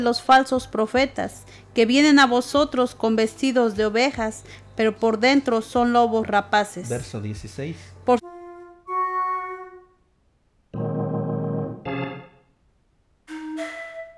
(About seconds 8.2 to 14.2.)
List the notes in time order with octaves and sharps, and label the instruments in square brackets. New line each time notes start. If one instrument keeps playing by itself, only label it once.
[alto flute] F4
[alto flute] F#4 [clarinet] C#6
[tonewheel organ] A#2 D#3 F#3 G#3 C4
C3 F3 C#4 G#4 F5 A5
[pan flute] D#4
E5